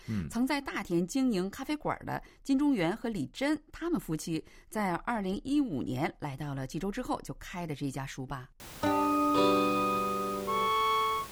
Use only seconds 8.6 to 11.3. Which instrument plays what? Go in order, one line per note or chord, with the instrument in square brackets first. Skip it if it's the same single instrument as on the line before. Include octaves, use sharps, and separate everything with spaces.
[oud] D4 G4 [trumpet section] D#6
[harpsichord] B2 G3
[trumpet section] A4 C#6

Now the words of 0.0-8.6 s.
嗯曾在大田经营咖啡馆的金中元和李珍，他们夫妻在二零一五年来到了济州之后，就开的这家书吧。